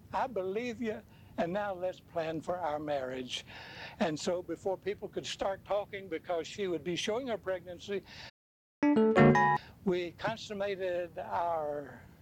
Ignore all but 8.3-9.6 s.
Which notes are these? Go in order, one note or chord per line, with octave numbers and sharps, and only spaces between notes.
D4
A3 A4
D3 G#3 A#3 F#4 C#5
G#5 B5 A#6